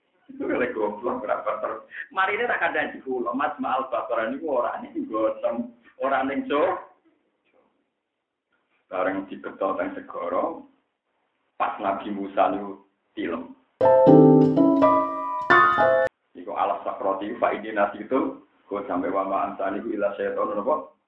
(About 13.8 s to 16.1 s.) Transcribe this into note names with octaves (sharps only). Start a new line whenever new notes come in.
C5 E5 A5
D#3 C4 D4 G4 A4
C#4 E4
D#5 B5 D6
C6 C#6 D#6 F6 F#6 A6
C5 E5 G#5